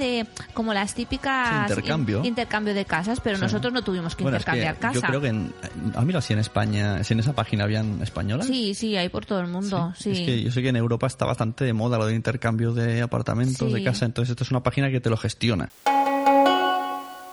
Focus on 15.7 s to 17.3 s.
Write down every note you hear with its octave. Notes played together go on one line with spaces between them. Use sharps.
C#4
C#4
C#4
F#4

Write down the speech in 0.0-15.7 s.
de como las típicas Sí, intercambio. in- intercambio de casas, pero Sí. nosotros no tuvimos que Bueno, es que intercambiar casa. Yo creo que en, a mí si en España, si en esa página habían españolas. Sí, sí, hay por todo el mundo, sí. Es que yo sé que en Europa está bastante de moda lo de intercambio de apartamentos, de casa, entonces esto es una página que te lo gestiona.